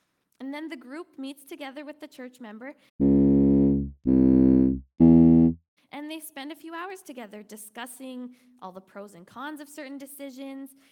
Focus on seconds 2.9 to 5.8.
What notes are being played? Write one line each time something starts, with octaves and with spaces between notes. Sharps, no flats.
C#2
C2
E2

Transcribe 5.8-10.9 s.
and they spend a few hours together discussing all the pros and cons of certain decisions.